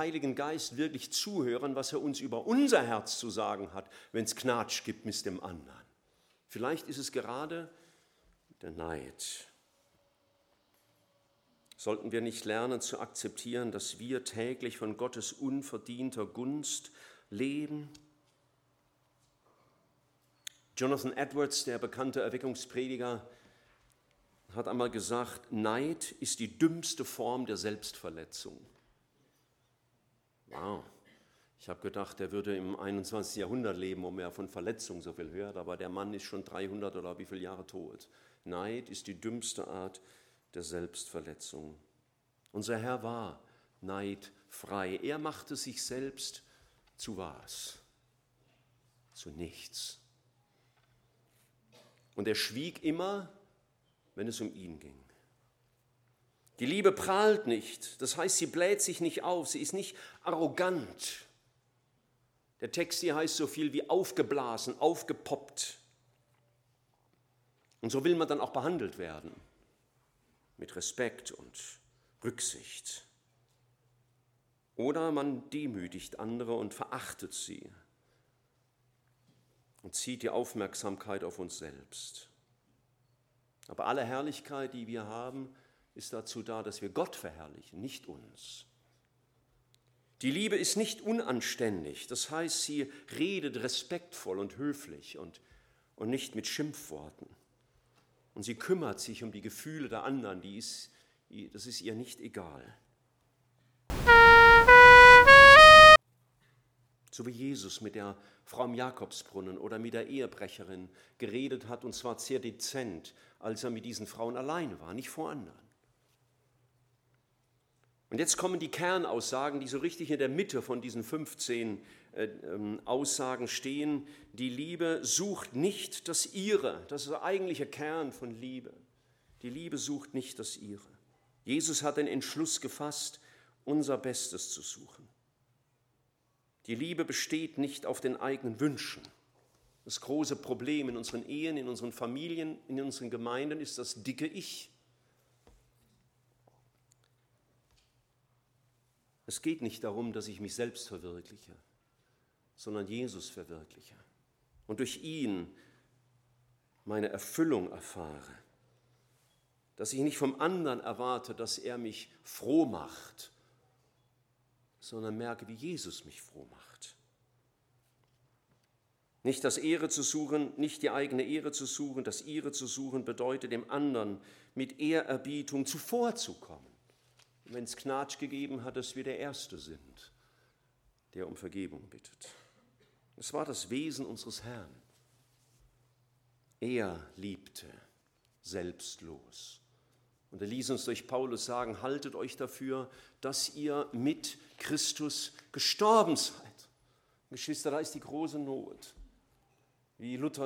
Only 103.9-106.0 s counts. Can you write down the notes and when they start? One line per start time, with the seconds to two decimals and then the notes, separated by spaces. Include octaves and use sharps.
104.08 A#4
104.68 B4
105.27 C#5
105.56 D#5